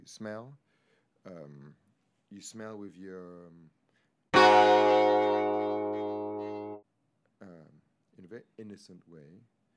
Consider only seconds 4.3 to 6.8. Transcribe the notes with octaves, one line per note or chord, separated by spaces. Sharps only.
G#2 F#4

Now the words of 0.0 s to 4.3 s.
You smell. Um, you smell with your um,